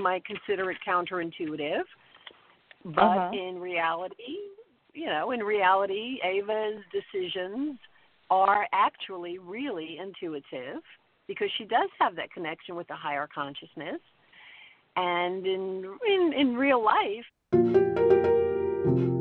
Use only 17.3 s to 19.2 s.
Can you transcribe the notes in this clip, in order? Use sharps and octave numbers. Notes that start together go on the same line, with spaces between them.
A#2 F3 F4
G4
A#4
G4
A#4
C3 F3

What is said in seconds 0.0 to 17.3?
might consider it counterintuitive, but uh-huh. in reality, you know, in reality, Ava's decisions are actually really intuitive because she does have that connection with the higher consciousness. And in in in real life,